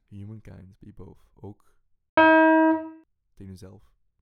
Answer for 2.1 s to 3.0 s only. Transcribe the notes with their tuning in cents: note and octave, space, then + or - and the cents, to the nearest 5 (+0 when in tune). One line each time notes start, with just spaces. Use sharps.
D#4 +45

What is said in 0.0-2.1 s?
Humankind, be both. Ook